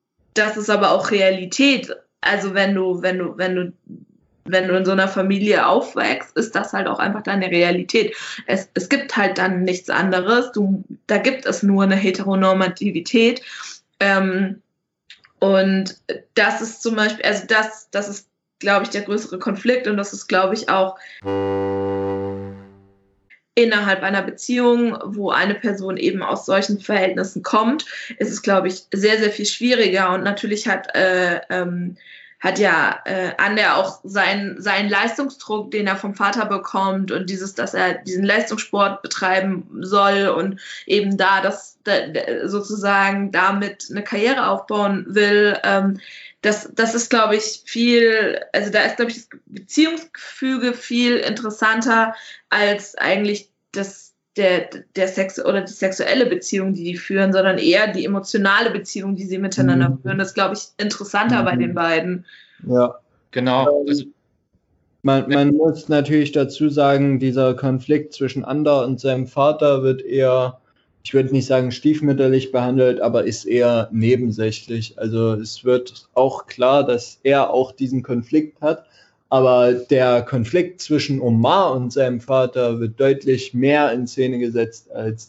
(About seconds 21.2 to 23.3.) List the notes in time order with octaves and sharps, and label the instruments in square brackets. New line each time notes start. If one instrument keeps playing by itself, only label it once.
[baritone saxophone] G2